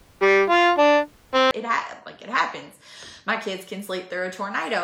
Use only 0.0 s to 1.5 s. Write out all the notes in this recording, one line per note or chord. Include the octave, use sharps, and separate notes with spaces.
G3
F4
D4
C4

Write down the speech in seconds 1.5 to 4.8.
It ha- like it happens. My kids can sleep through a tornado.